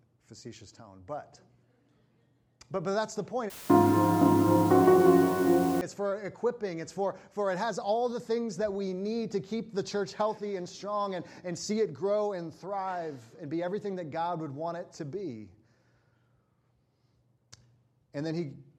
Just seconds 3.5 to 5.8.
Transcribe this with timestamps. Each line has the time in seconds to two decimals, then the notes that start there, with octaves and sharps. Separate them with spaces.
3.70 G#2 F4
3.95 F3
4.21 G#2
4.46 F3
4.71 F#2 F#4
4.87 F#4
4.96 F3
5.05 F4
5.22 F#2
5.47 F3